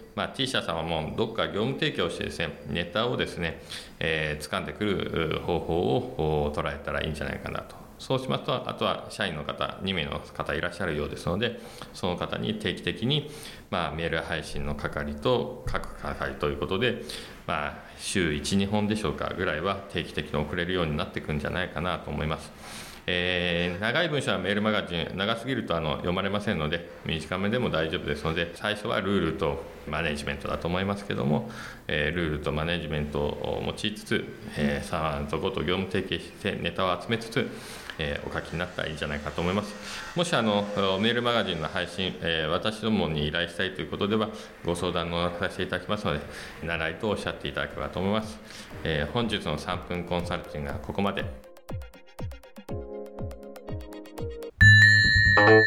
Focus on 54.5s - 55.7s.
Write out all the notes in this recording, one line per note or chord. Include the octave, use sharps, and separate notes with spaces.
G#2 A6
A#6
G#2
G#2
G2
G#2
A2